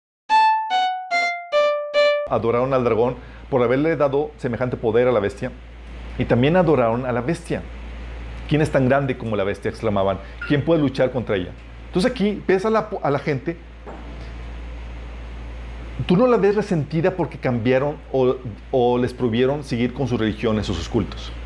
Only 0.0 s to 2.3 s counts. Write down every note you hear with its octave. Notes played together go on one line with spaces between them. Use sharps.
A5
F#5
F5
D5
D5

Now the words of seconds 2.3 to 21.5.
Adoraron al dragón por haberle dado semejante poder a la bestia. Y también adoraron a la bestia. ¿Quién es tan grande como la bestia? exclamaban. ¿Quién puede luchar contra ella? Entonces aquí ves a la, gente, tú no la ves resentida porque cambiaron o, o les prohibieron seguir con sus religiones o sus cultos.